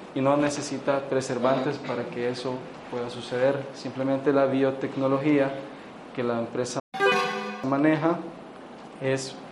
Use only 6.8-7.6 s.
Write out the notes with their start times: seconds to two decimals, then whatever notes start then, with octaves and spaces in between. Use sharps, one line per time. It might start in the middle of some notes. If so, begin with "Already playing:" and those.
6.94 A3
7.00 G4
7.06 B4
7.11 G#3